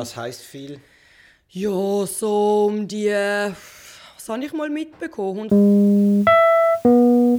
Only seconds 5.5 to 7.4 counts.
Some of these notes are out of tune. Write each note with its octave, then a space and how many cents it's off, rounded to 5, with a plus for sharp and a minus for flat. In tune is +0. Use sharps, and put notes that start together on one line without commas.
G#3 -40
E5 +10
B3 -30